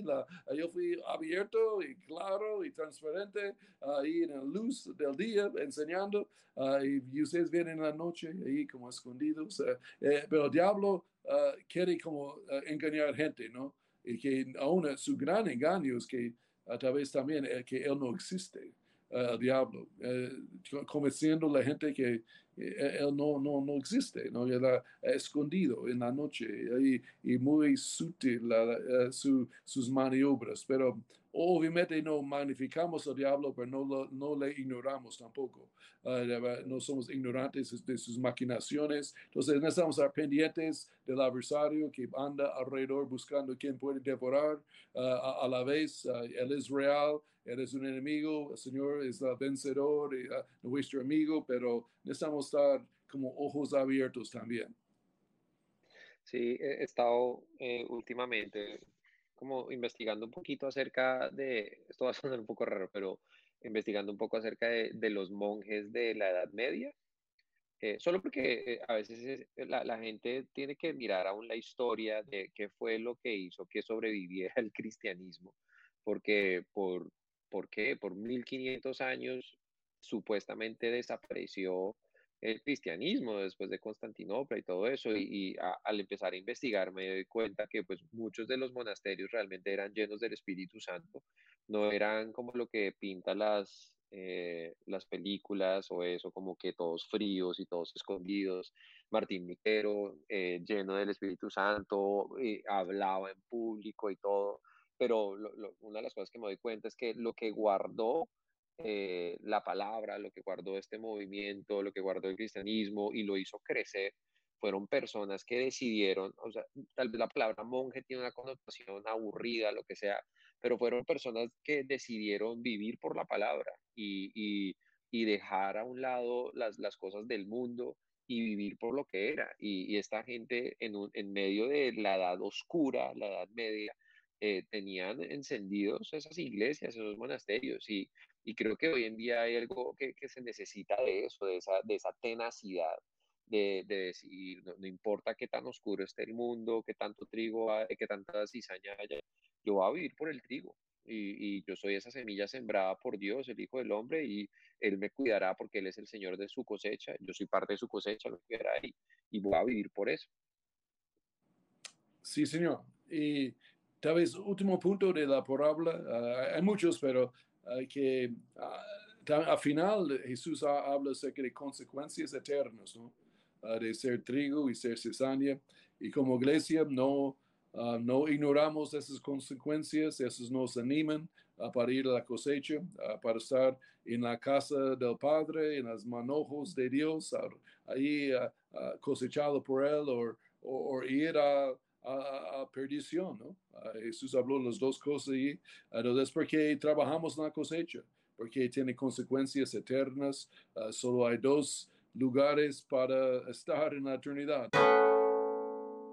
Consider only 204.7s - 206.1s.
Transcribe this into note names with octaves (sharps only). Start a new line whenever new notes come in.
A3 B3 C#4 F#4 B4